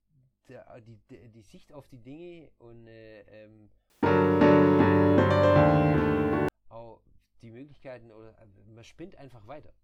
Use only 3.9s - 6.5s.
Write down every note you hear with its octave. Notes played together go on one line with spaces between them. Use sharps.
G2 D3 F#3 A#4
G2 D3 F#3
G2 D3 F#3
G2 D3 F#3 C5
D5
C5
D#2 D3 A3
D#2 D3 A3
D3 F#4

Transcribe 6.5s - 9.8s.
auch die Möglichkeiten oder äh, man spinnt einfach weiter.